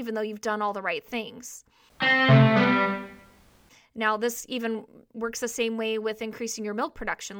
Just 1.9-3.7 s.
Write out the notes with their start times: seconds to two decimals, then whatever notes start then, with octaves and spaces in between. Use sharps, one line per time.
2.02 C4
2.28 C3 A3
2.55 G3 B3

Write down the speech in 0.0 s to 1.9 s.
even though you've done all the right things.